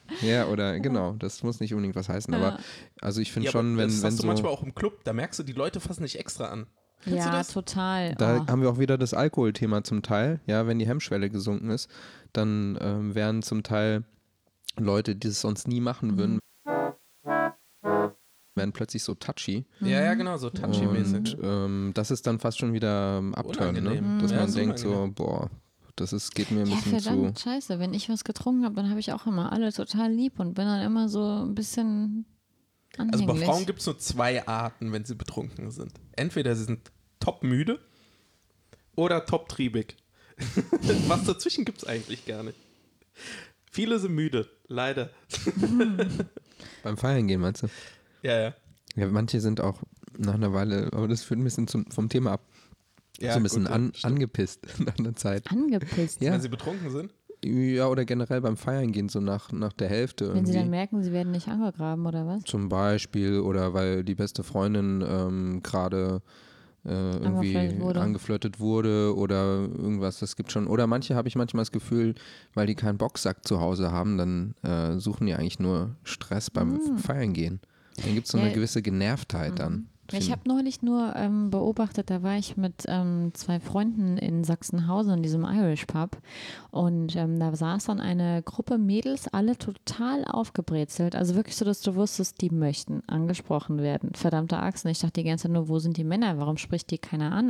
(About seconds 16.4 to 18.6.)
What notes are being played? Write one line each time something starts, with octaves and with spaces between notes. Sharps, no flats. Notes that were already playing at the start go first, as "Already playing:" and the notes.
C#3 E3 B3 D4
D3 A3 E4
G#2 E3 G#3